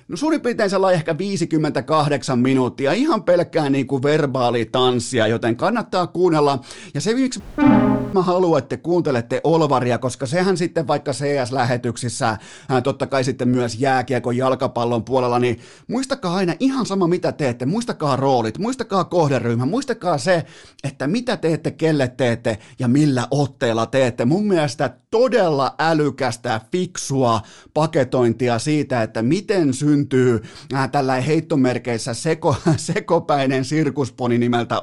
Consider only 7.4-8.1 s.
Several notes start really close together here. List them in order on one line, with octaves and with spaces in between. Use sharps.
D4 C4 B2 G#3